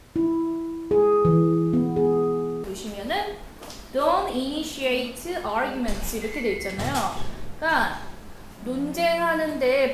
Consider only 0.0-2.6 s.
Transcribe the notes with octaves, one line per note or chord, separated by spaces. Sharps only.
E4
G#4
E3
B3
G#4